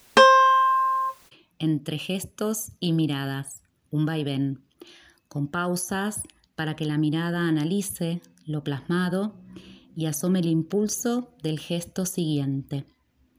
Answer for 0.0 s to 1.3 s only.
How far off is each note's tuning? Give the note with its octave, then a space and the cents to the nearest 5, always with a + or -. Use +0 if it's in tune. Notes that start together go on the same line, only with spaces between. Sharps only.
C5 +15